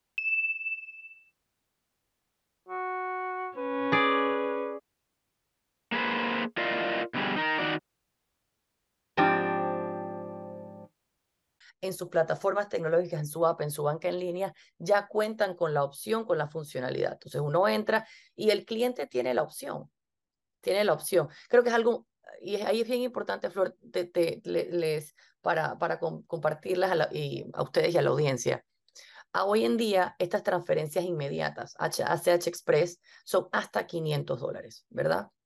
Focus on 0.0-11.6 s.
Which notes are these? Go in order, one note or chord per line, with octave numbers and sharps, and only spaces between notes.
E7
F#4
C#4 B4
G#4 D5
A#3 G#4 B4 C5
E4 F4 A#4 D5 D#5 F5
B2 D3 G3 G#4
D#4 A#4
D#3 D#4 F#4 D5
G#2 F3 C4 D4 G4